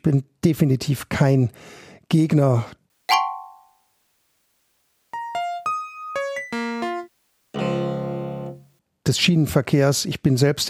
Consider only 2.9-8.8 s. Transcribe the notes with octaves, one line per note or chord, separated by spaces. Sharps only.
F#5 G5 A5 C6 C#6 D7
A#5
F5
D#6
C#5
B6
A#3
F4
C#2 F3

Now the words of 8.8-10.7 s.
des Schienenverkehrs. Ich bin selbst